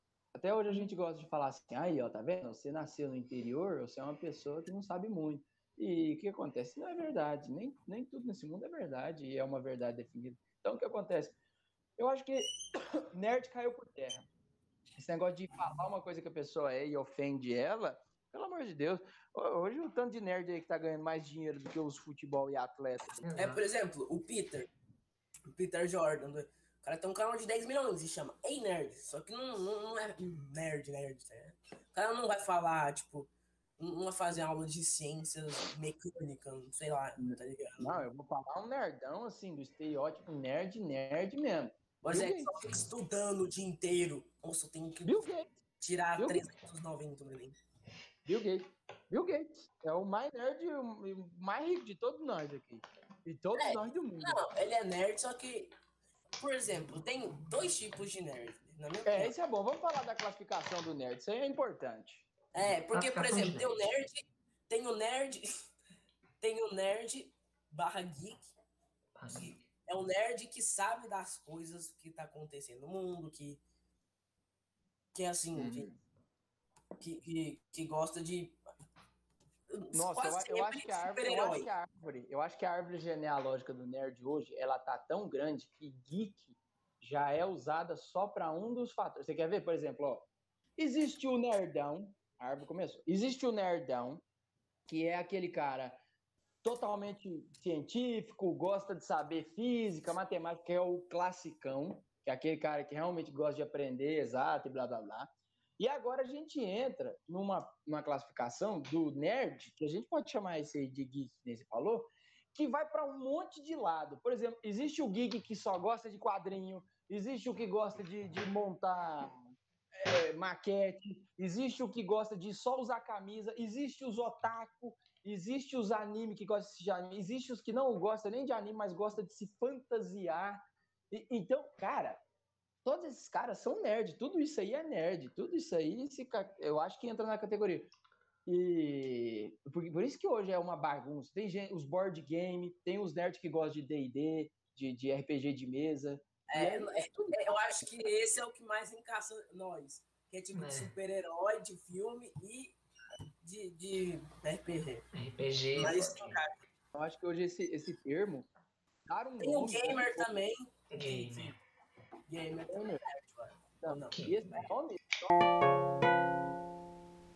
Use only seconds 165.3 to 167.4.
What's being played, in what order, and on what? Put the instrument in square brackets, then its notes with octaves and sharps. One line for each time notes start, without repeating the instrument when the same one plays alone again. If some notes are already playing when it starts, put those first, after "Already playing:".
Already playing: [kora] F3
D5
C#3 C#5
F3 B4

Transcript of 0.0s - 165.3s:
Até hoje a gente gosta de falar assim, aí, ó, tá vendo? Você nasceu no interior, você é uma pessoa que não sabe muito. E o que acontece? Não é verdade. Nem, nem tudo nesse mundo é verdade e é uma verdade definida. Então, o que acontece? Eu acho que nerd caiu por terra. Esse negócio de falar uma coisa que a pessoa é e ofende ela, pelo amor de Deus. Ho- Hoje o tanto de nerd aí que tá ganhando mais dinheiro do que os futebol e atletas. É, por exemplo, o Peter. O Peter Jordan. O cara tem um canal de 10 milhões e chama Ei Nerd. Só que não, não, não é nerd, nerd. Né? O cara não vai falar, tipo, não vai fazer aula de ciências mecânicas, sei lá, tá ligado? Não, eu vou falar um nerdão, assim, do estereótipo nerd, nerd mesmo. Mas é Bill que só fica estudando o dia inteiro. Nossa, eu tenho que Bill tirar Bill- 390 no Enem. Bill Gates. Bill Gates. É o mais nerd e o o mais rico de todos nós aqui. E todos É, nós do mundo. Não, ele é nerd, só que, por exemplo, tem dois tipos de nerd. Na minha É, opinião. isso é bom. Vamos falar da classificação do nerd. Isso aí é importante. É, porque, por exemplo, de tem o nerd, tem o nerd, tem o nerd barra geek, que é o nerd que sabe das coisas que tá acontecendo no mundo, que, que é assim, Uhum. que, que, que, que gosta de. Nossa, eu, eu acho que a árvore, eu acho que a árvore, eu acho que a árvore genealógica do nerd hoje, ela tá tão grande que geek já é usada só para um dos fatores. Você quer ver, por exemplo, ó, existe o nerdão, a árvore começou. Existe o nerdão, que é aquele cara totalmente científico, gosta de saber física, matemática, que é o classicão, que é aquele cara que realmente gosta de aprender exato e blá blá blá. E agora a gente entra numa, numa classificação do nerd, que a gente pode chamar esse de geek, que você falou, que vai para um monte de lado. Por exemplo, existe o geek que só gosta de quadrinho, existe o que gosta de, de montar é, maquete, existe o que gosta de só usar camisa, existe os otaku, existe os anime que gostam de anime, existe os que não gostam nem de anime, mas gostam de se fantasiar. E, então, cara, todos esses caras são nerd, tudo isso aí é nerd, tudo isso aí se, eu acho que entra na categoria. E por, por, isso que hoje é uma bagunça. Tem gente, os board game, tem os nerds que gostam de D&D, de, de RPG de mesa. É, é, é, eu acho que esse é o que mais encaixa nós. Que é tipo de é. super-herói, de filme e de, de RPG. RPG. Mas, eu acho que hoje esse, esse termo. Um tem o gamer também. Gamer. Gamer. gamer. Não, não. E esse nome